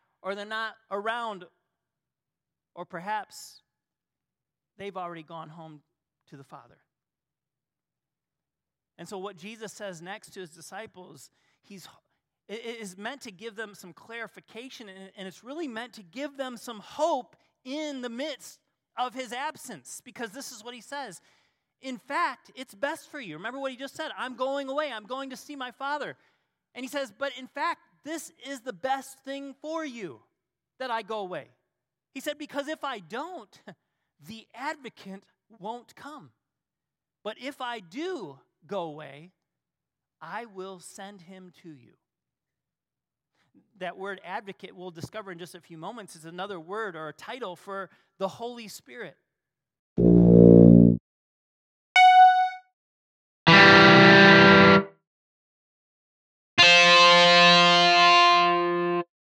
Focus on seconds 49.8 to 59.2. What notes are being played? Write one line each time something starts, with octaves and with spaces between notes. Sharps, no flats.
A#1
F#5
E3 G3
F4 C5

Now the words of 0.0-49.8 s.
or they're not around, or perhaps they've already gone home to the Father. And so, what Jesus says next to his disciples, he's, is meant to give them some clarification, and it's really meant to give them some hope in the midst of his absence, because this is what he says. In fact, it's best for you. Remember what he just said I'm going away, I'm going to see my Father. And he says, But in fact, this is the best thing for you that I go away. He said, Because if I don't, the advocate won't come. But if I do go away, I will send him to you. That word advocate, we'll discover in just a few moments, is another word or a title for the Holy Spirit.